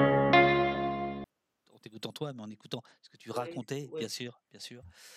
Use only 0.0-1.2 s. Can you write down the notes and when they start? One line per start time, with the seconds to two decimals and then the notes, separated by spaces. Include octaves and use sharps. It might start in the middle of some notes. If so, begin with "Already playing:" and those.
Already playing: C#2 C#3 C#4
0.33 F4